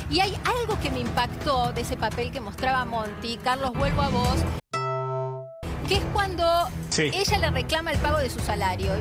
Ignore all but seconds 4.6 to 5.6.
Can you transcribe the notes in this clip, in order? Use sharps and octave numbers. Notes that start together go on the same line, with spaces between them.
C3 E5